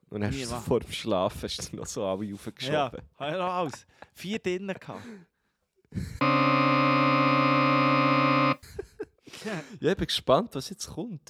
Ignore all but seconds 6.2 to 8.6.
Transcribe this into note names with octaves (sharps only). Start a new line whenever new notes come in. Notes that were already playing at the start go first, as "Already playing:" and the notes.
C#3 C4 D4 D#6